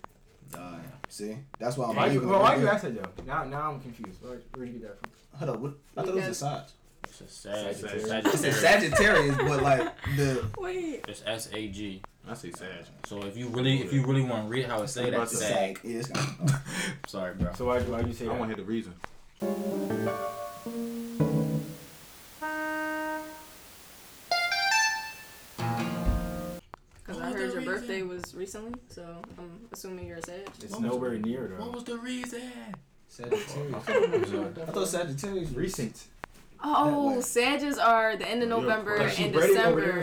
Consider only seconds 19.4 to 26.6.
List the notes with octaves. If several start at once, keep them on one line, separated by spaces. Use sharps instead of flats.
G3 G#3 F4 C#5
G3 D4 D#4
A2 G4 A4 E5 G6
D5 F5 C#6 D6 F#6
A#3
D#2 D3 D#3 A3 C#4 B4
D#4
F5
G5
A5
E2 A#2
D#2 F3
B3 D#4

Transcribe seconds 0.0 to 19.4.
Uh, see, that's why I'm Why you, well, why right you there. ask that though? Now, now I'm confused. Where, where'd you get that from? Hold up, what? I thought it was a Because- Sag. It's a Sag. Sagittarius. It's a Sagittarius. Sagittarius, but like the Wait. It's S A G. I say Sag. So if you really, if you really want to read how it say that, About to Sag. Sag. Yeah, it's kind Sorry, bro. So why why you say I that? want to hear the reason.